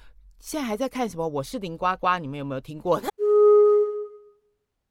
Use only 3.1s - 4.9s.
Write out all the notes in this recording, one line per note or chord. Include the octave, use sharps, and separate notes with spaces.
G#4